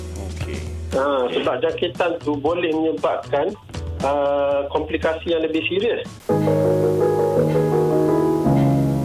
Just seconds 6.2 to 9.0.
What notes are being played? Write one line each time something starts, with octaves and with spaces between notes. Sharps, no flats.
G#2 D#3 G#4 B4
A#4 C#5
F#4 A#4
F#4 A#4
G#4 B4
A#4 C#5
D#2 D#3 G#4 B4
G#4 B4
F#4 A#4
D#4 F#4
E4 G#4
C#2 C#3 E3